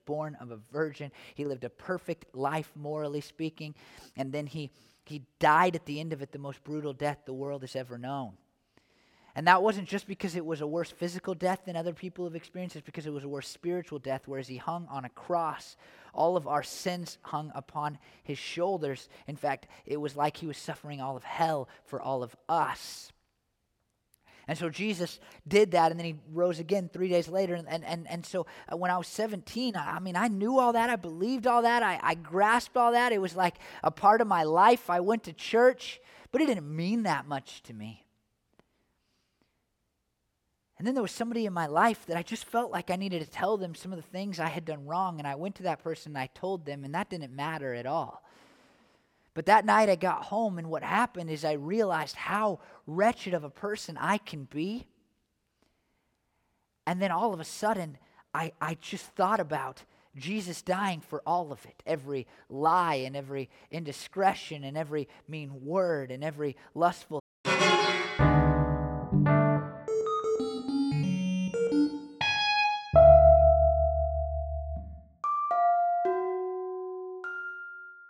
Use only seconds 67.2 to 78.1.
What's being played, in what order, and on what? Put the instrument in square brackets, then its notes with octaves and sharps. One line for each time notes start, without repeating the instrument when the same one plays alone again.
[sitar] B2 F#3 A3
F3 F4 G#4
A#2 F#4
[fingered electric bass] C#2 D3 D#3 [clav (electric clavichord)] G#3 B3 D4
[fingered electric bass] D3 G3
[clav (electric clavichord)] A3 D4
[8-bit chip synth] A4
D#6
A4
C4
C#4
D3
F#3
F#3
A#4
D4
[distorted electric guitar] G#5
[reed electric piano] D2 E5 F5
[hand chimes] D6
F5
F#4
F6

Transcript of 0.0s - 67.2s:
born of a virgin. He lived a perfect life, morally speaking. And then he, he died at the end of it, the most brutal death the world has ever known. And that wasn't just because it was a worse physical death than other people have experienced, it's because it was a worse spiritual death, whereas he hung on a cross. All of our sins hung upon his shoulders. In fact, it was like he was suffering all of hell for all of us. And so Jesus did that, and then he rose again three days later. And, and, and, so uh, when I was 17, I, I, mean, I knew all that. I believed all that. I, I grasped all that. It was like a part of my life. I went to church, but it didn't mean that much to me. And then there was somebody in my life that I just felt like I needed to tell them some of the things I had done wrong. And I went to that person and I told them, and that didn't matter at all. But that night I got home, and what happened is I realized how wretched of a person I can be. And then all of a sudden, I, I just thought about Jesus dying for all of it every lie and every indiscretion and every mean word and every lustful